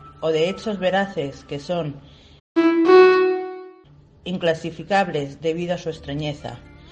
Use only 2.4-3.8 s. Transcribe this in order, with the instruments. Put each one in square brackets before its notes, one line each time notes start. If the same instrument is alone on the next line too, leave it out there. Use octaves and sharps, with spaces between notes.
[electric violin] E4
F#4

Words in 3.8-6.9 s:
inclasificables debido a su extrañeza